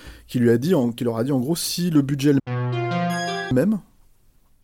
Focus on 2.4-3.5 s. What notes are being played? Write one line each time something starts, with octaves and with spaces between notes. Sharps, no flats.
B2
F4
F3
G#6
G4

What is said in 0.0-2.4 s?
qui lui a dit, qui leur a dit en gros si le budget est le